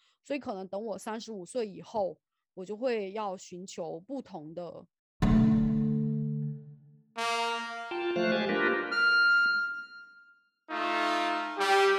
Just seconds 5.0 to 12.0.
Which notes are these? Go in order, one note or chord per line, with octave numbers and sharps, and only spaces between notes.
D3 A3
A#3
F4 G5 A5
F3 A3 C5 F5 F#6
G#3 G4 G#5 A5
A#3 D4 F4 G4 A#4 B4
F6
A3 D#4 F4
G3 G4